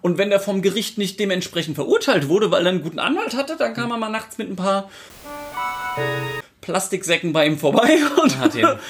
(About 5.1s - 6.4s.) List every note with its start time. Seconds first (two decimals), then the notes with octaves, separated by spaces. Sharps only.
5.25 D4
5.54 F#5 B5 D6 E6
5.97 C3 E4 G#4 A4 D5 A#5 D#6 G#6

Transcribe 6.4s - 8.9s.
Plastiksäcken bei ihm vorbei und hat ihn-